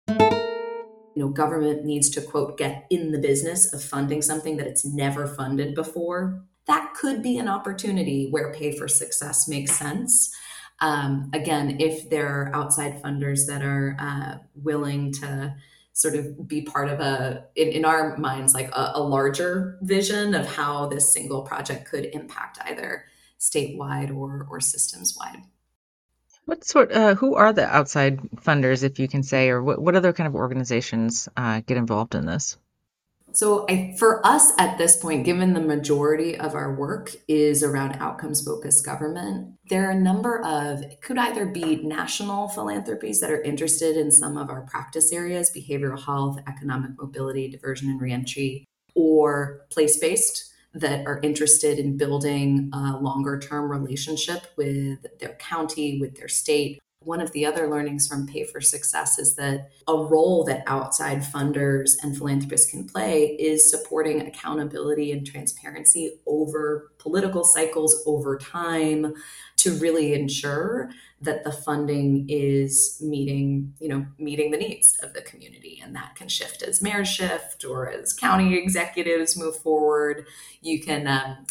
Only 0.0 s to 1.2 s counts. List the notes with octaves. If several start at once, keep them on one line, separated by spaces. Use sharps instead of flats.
A3
A4
A#4